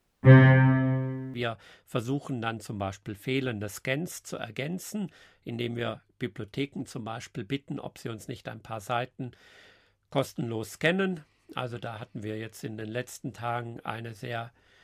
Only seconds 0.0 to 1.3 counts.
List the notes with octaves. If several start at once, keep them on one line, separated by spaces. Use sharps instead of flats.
C3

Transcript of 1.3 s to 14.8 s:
Wir versuchen dann zum Beispiel fehlende Scans zu ergänzen, indem wir Bibliotheken zum Beispiel bitten, ob sie uns nicht ein paar Seiten kostenlos scannen. Also da hatten wir jetzt in den letzten Tagen eine sehr